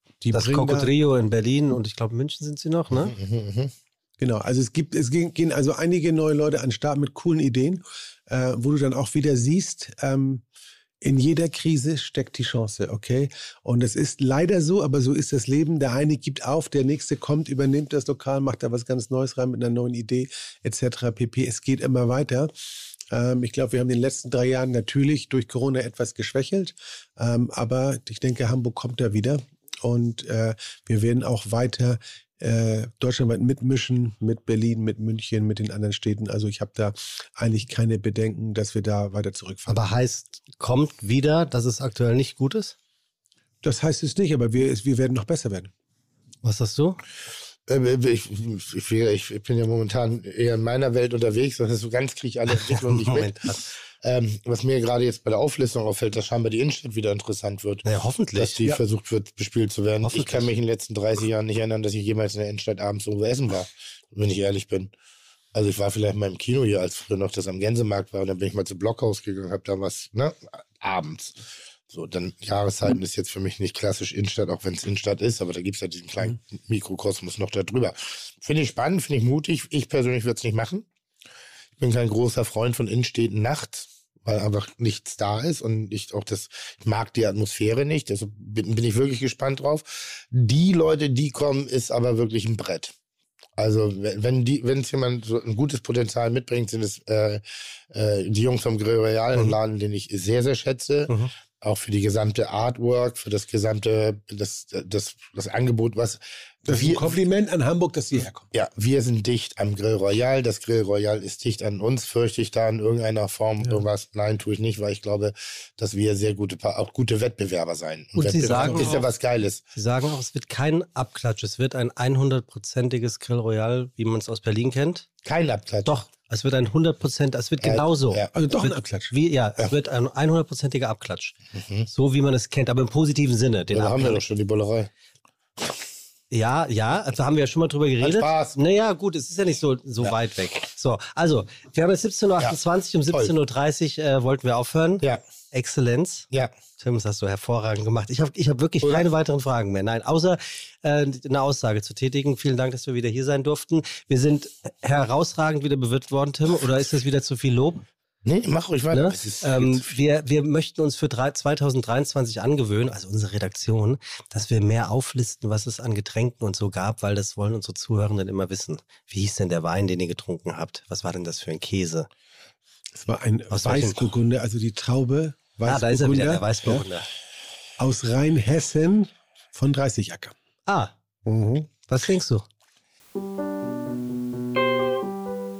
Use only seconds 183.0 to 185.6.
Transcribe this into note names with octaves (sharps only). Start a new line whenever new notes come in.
G3
D4
B2
B2
B2
B2
G4 C5
G4
G3
B4